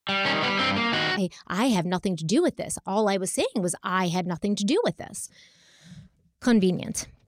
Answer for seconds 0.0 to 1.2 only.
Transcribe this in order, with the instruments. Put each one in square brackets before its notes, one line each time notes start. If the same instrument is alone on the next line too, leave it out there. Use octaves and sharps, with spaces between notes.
[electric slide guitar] G3
D#3 C#4
G3 B3
G2 C4
A#3
D#3 F#4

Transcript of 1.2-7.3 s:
I I have nothing to do with this. All I was saying was I had nothing to do with this." Convenient.